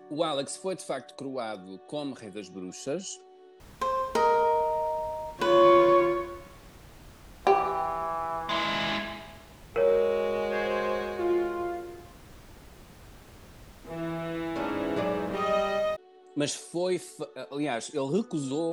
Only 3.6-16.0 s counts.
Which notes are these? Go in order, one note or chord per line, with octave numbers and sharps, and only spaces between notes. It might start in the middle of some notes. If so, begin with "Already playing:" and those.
C5
A#4 D#5
F4 B4 C#5
E3 G4
G#3 E4
G#3 F#4 A#4 C#5
C5 G#6
F4
E3
G#2 C#4 D4 G#4
F#3 G#4 D5
G3 D#5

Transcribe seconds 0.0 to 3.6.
O Alex foi de facto coroado como Rei das Bruxas,